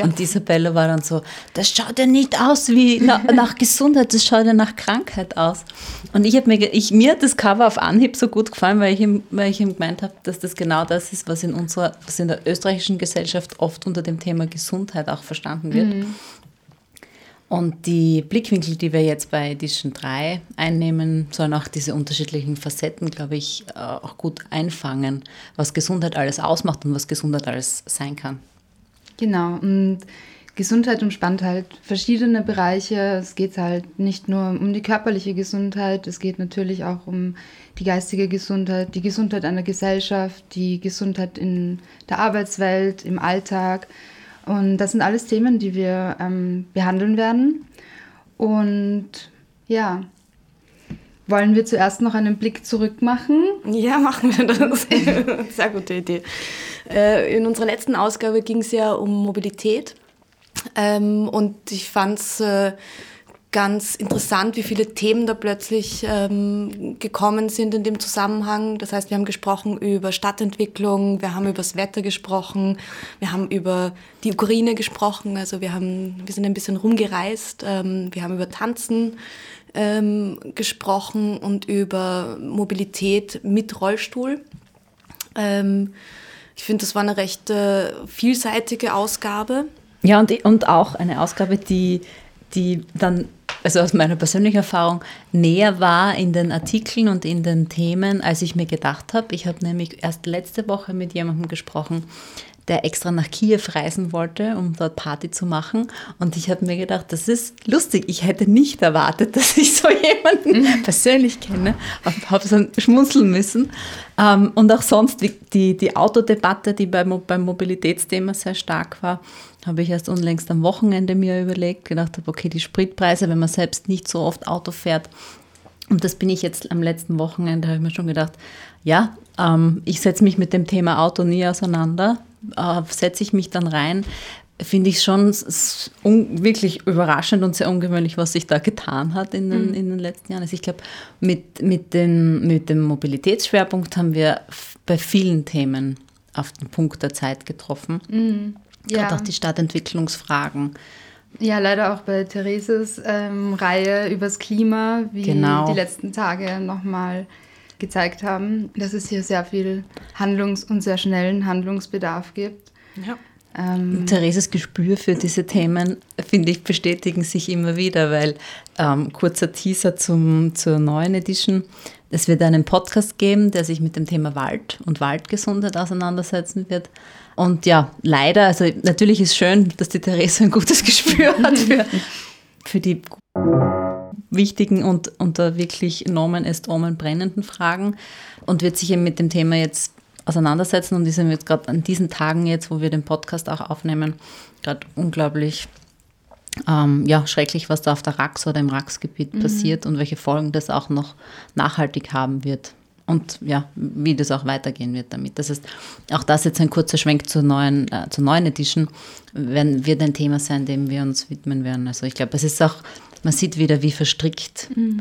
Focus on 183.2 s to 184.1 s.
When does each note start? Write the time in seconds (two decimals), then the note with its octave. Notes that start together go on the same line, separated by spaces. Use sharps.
183.36 F#2
183.44 E3
183.52 C3
183.61 F#2